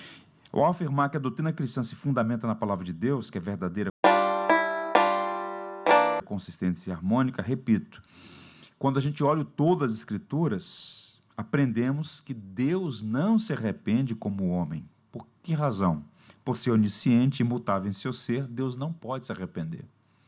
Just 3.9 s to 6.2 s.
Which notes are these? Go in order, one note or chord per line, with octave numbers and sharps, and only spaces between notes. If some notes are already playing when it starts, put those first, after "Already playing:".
G3 D4 F4
E4
G3 D4 F4
E3 A#3 D4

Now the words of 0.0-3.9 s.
Ao afirmar que a doutrina cristã se fundamenta na palavra de Deus, que é verdadeira,